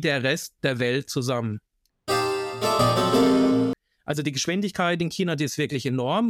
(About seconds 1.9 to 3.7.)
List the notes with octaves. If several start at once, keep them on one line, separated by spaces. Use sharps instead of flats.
D#4 G4 C5 F5 A5
G#3 F4 A4 D5 E5
F3 D#4 G#4 D5 G5
F3 F#3 C4 A4
F2 G#2 C3 A4 A#4 F5